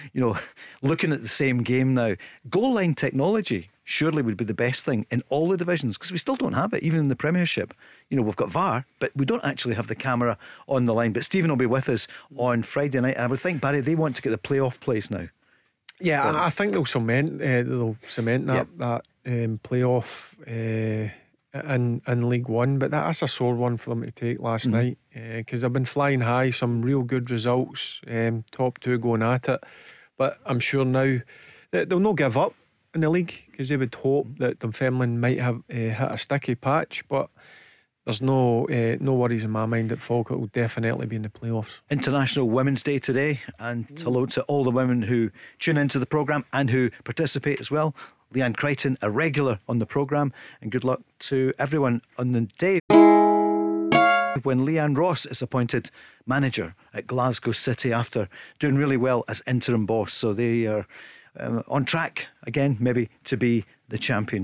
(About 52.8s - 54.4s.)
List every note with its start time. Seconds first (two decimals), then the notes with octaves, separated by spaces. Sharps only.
52.90 G#3 E4
53.92 C#5 F5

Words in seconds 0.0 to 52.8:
you know, looking at the same game now. Goal line technology surely would be the best thing in all the divisions because we still don't have it, even in the Premiership. You know, we've got VAR, but we don't actually have the camera on the line. But Stephen will be with us on Friday night, and I would think Barry they want to get the playoff place now. Yeah, I, I think they'll cement. Uh, they'll cement that that um, playoff uh, in in League One. But that, that's a sore one for them to take last night because they've been flying high, some real good results, um, top two going at it. But I'm sure now that they'll not give up in the league because they would hope that Dunfermline might have uh, hit a sticky patch, but. There's no uh, no worries in my mind that Falkirk will definitely be in the playoffs. International Women's Day today, and hello to all the women who tune into the programme and who participate as well. Leanne Crichton, a regular on the programme, and good luck to everyone on the day